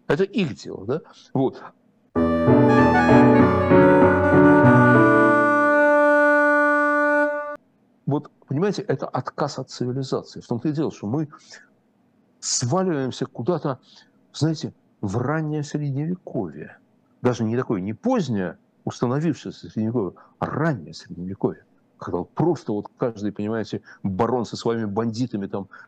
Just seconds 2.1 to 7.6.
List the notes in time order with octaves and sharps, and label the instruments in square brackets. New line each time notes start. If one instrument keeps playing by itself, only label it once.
[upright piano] E2 [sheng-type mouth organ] D5
[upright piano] B2 A3 D4
[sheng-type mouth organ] G#5
[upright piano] E2 [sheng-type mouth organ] A5
[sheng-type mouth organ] F#5
G#5
[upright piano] B2 A3 D4
[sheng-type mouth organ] C#5
[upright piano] F#2 [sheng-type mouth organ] D5
[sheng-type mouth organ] C#5
[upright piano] D3 F#3 C#4
[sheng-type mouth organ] B4
[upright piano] F#2 [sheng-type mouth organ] D4
[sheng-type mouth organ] D4
[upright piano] D3 F#3 C#4
[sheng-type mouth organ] D4
[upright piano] B2 [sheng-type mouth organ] D4
[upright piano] A3 E4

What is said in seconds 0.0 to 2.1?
Это их дело. Да? Вот.